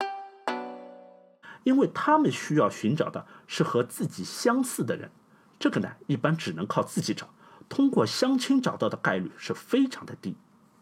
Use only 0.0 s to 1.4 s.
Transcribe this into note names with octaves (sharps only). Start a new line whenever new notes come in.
G4
F#3 B3 D4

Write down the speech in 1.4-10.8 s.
因为他们需要寻找的是和自己相似的人，这个呢一般只能靠自己找，通过相亲找到的概率是非常的低。